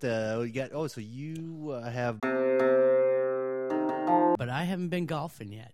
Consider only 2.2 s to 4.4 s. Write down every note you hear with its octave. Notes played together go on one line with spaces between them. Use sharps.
C3
C3
D#3
D#3
F3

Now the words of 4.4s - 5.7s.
But I haven't been golfing yet.